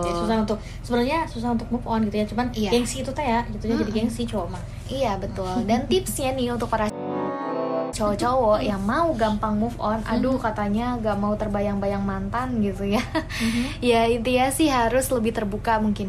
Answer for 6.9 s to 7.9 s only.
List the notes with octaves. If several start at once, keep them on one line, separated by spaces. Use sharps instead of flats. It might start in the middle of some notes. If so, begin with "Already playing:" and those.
Already playing: G2 D3 F#3 B3
C#4 D#4
C3 E3 A3 C4
D4 E4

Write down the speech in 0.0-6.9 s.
Jadi susah untuk sebenarnya susah untuk move on gitu ya. Cuman Iya. gengsi itu teh ya, gitu ya jadi gengsi cowok mah. Iya betul. Dan tipsnya nih untuk para